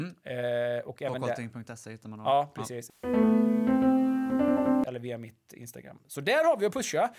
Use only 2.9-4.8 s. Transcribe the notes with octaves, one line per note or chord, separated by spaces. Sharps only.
B3
A3
B3
C4
C4
C4
D4
C4
D4
C4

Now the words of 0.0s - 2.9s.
Eh, och även där, colting.se hittar man dem. Ja, precis.